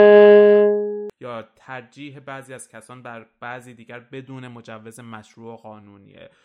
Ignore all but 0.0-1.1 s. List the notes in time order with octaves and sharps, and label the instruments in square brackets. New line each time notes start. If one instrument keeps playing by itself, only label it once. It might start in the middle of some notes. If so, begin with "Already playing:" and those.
Already playing: [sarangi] G#3